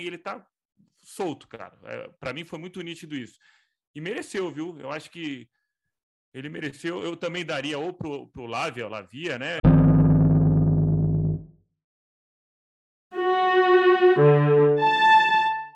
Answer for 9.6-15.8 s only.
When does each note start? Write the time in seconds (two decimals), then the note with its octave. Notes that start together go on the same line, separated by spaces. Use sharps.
9.64 G1 D#3 F3 C4
13.17 F#4
14.20 D3
14.81 A5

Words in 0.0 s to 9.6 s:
E ele tá solto, cara. É, para mim foi muito nítido isso. E mereceu, viu? Eu acho que ele mereceu. Eu também daria ou pro, pro Lavia, Lavia, né?